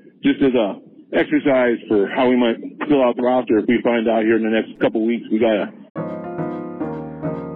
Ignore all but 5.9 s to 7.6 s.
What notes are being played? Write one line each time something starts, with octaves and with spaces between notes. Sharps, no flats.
G#2 F3 B3 D#4 C#5
D#4
F4
G#2 F3 B3 D#4
D#2 D#3 A#3 C#4
D#2 C#3 F3 A#3 D#4